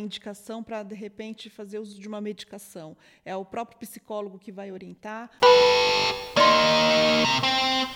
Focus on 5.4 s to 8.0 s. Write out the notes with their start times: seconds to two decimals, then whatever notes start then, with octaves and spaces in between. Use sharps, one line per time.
5.43 G4 A4 B4 B5
6.37 A#3 D#4 D5 C6
7.24 C3
7.43 C4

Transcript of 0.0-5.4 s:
indicação para de repente fazer uso de uma medicação? É o próprio psicólogo que vai orientar?